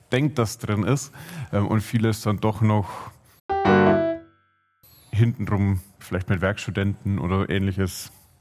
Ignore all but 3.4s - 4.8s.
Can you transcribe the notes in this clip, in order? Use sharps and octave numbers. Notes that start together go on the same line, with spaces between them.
G4
G2 D3 A#3 F#4
E4